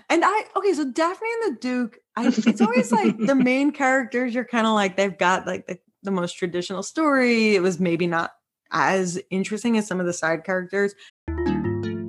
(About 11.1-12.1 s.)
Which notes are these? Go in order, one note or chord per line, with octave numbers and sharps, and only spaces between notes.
D#2 E4
F4
D#3 G3 A#3 C#4 D#4
E4
G#2 F4
F3 A3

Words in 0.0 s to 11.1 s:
And I okay, so Daphne and the Duke, I it's always like the main characters, you're kind of like they've got like the, the most traditional story. It was maybe not as interesting as some of the side characters,